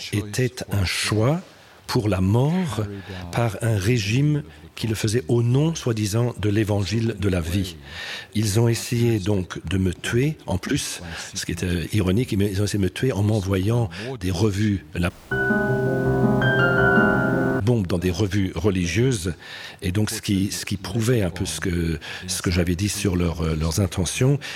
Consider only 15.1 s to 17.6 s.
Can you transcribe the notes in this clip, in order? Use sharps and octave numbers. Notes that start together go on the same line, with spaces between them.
C2 F#6
G#3
C3
F3
C2
G#3
C3 G6
F3 F6
C2 F#6
G#3 F6
C3
F3